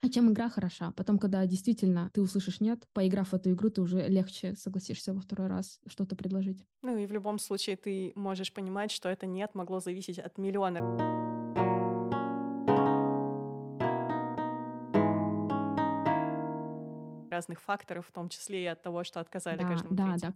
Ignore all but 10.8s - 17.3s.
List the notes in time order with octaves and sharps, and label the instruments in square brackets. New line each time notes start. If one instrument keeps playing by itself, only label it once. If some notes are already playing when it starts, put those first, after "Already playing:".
Already playing: [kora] A#2 F#3 A#3
D#4
A#2 F#3 A#3
C#4
C#3 G#3 B3 D#4
C#4
D#4
B2 A#3 E4
D#4
D#4
G#2 E3 G#3
C#4
D#4
D#3 A#3 E4